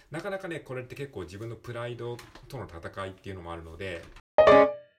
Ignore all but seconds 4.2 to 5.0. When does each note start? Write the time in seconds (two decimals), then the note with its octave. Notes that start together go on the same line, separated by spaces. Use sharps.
4.38 D#5
4.47 G#3 C#4 D5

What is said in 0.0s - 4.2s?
なかなかね、これって結構自分のプライドとの戦いっていうのもあるので、